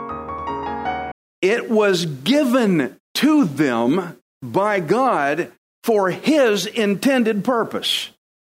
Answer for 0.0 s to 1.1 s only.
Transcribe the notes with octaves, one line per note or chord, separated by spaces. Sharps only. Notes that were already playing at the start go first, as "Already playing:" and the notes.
Already playing: C#3 A#3 C#6
D#2 D#6
D#2 C#6
C#6
C#3 A#5
A#5
A#3 G#5
D#2 F#5